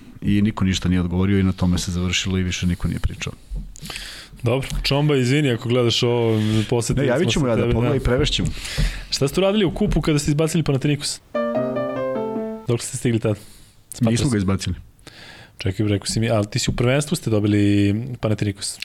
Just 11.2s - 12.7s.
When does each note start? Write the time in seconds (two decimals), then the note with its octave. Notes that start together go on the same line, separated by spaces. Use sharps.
11.34 A#3 D5
11.55 C3 D#5
11.76 C3 D5
11.89 D5
11.95 C3 C5
12.15 A3 A4
12.36 A3